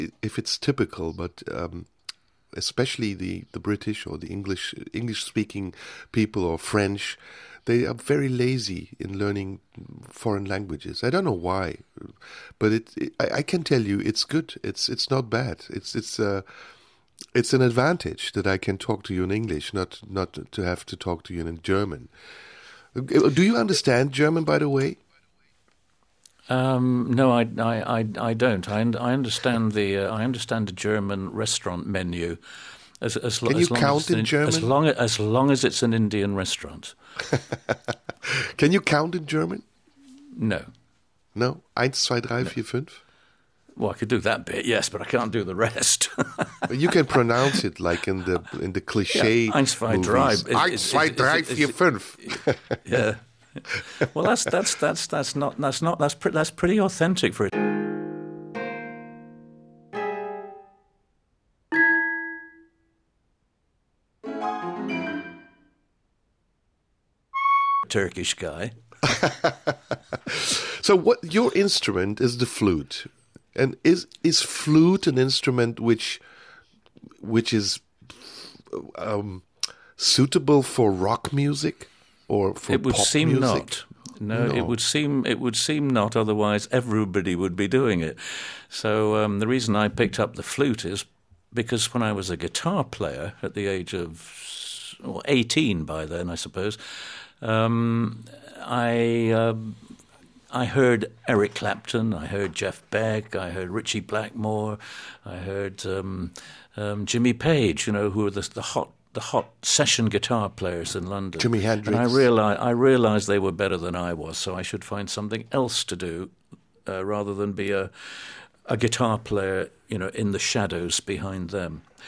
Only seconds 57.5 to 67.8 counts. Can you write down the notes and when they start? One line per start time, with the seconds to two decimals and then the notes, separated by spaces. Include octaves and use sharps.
57.52 D#3 F3 G#3
58.55 A#3 C5
59.93 G3 G#4 E5
61.72 E4 G#6 B6
64.24 A3 C#4 E4
64.41 F#5 G#5 C6 D#6
64.62 F3
64.76 F#3 G#3 C4
64.88 F2 E4 D7 F#7
65.07 G2 G6
67.34 C#6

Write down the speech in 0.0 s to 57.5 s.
if it's typical, but um, especially the the British or the English English speaking people or French they are very lazy in learning foreign languages. I don't know why, but it, it I, I, can tell you it's good. It's it's not bad. It's it's uh, it's an advantage that I can talk to you in English, not not to have to talk to you in German. Do you understand German, by the way? Um, no, I, I, I, I, don't. I, I understand the uh, I understand the German restaurant menu. As, as, Can you count in German? As long, as long as it's an Indian restaurant. Can you count in German? No. No? Eins, zwei, drei, no. vier, fünf? Well, I could do that bit, yes, but I can't do the rest. you can pronounce it like in the in the cliche. Yeah, eins, zwei, drei. Eins, zwei, drei, vier, fünf. yeah. Well, that's that's that's that's not that's not that's pre- that's pretty authentic for a